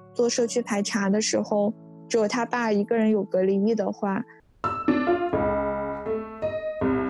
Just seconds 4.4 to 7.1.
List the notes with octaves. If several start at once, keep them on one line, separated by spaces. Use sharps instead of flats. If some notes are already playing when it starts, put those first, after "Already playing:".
E6
D4
F4
C#2
A3
D#5
C2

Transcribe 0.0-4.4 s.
做社区排查的时候，只有他爸一个人有隔离衣的话，